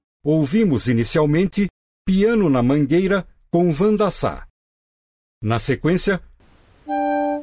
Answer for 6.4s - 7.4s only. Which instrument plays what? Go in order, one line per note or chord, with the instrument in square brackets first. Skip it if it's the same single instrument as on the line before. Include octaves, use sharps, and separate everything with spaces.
[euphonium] D4 [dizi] G5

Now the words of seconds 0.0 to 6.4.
ouvimos inicialmente Piano na Mangueira com Vanda Sá. Na sequência,